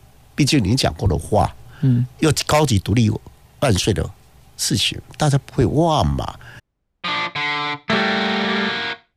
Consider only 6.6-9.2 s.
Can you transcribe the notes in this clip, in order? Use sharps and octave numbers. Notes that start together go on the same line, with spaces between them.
F3 D4
D3
G3 A3 A#3 F#4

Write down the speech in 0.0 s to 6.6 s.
毕竟你讲过的话，嗯，又高级独立万岁的事情，大家不会忘嘛。